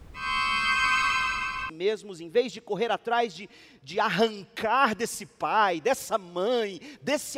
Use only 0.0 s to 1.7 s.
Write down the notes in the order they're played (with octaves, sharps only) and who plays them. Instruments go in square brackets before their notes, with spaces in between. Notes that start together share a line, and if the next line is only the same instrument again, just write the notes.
[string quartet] C6 C#6 D#6 E6 G6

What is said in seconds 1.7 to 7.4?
mesmos, em vez de correr atrás de, de arrancar desse pai, dessa mãe, desse